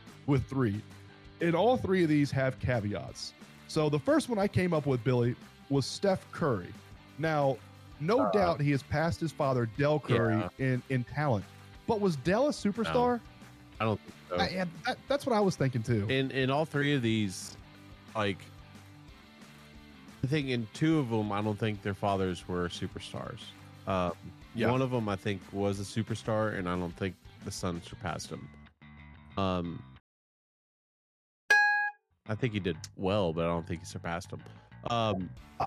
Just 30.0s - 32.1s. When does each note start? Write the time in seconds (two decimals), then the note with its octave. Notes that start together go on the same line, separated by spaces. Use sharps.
31.50 G#5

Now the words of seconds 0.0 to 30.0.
with three. And all three of these have caveats. So the first one I came up with, Billy, was Steph Curry. Now, no Uh, doubt he has passed his father, Dell Curry, Yeah. in, in talent. But was Dell a superstar? I don't think so. I, that, that's what I was thinking too. in in all three of these, like I think in two of them, I don't think their fathers were superstars. Um, Yeah. One of them, I think, was a superstar, and I don't think the son surpassed him. Um,